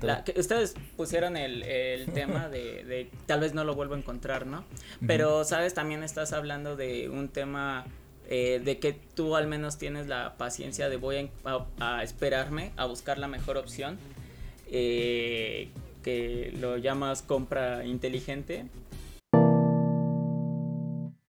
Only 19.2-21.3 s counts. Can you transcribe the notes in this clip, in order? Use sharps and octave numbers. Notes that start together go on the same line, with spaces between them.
C3 E3 A#3 D5 A5